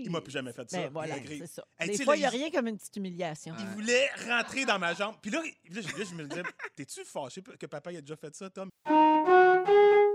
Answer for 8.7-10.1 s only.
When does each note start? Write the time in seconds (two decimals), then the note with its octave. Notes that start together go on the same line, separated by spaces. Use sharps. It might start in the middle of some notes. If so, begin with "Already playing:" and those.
8.87 D#4
9.26 F#4
9.66 G#4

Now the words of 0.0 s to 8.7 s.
Il m'a plus jamais fait ça. Ben voilà, c'est ça. Hey, Des sais, fois, il n'y a il- rien comme une petite humiliation. Il voulait rentrer dans ma jambe. Puis là, là, je, là, je me disais, t'es-tu fâché que papa il a déjà fait ça, Tom?